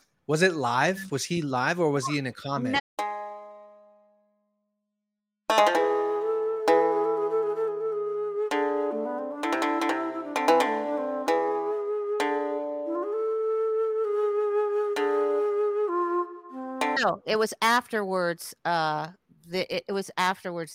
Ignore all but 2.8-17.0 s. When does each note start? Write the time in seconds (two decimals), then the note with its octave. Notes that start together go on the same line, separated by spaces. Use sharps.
2.99 G#3
5.50 A3
5.58 G#3
5.66 F3
5.75 E3 G#4
6.22 A4
6.67 E3 G#4
6.80 A4
6.92 G#4
7.04 A4
7.17 G#4
7.30 A4
7.43 G#4
7.55 A4
7.68 G#4
7.80 A4
7.92 G#4
8.51 D3 G#4
8.92 A3
9.05 B3
9.18 C4
9.31 D4
9.43 D3 E4
9.52 C3
9.62 D3
9.81 D3
9.89 C3
10.13 E4
10.24 D4
10.36 D3 C4
10.48 E3
10.60 D3
10.66 A3
10.86 D4
10.98 C4
11.27 E3 G#4
12.20 D3
12.86 E4
12.95 F4
13.03 G#4
13.13 A4
14.04 G#4
14.96 D3 G#4
15.88 F4
16.51 C4
16.81 D3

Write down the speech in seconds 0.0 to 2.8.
Was it live? Was he live or was he in a comment?